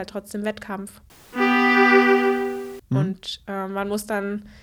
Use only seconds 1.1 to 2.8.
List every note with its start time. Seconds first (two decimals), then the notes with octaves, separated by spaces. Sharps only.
1.34 B3 G4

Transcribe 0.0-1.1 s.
halt trotzdem Wettkampf.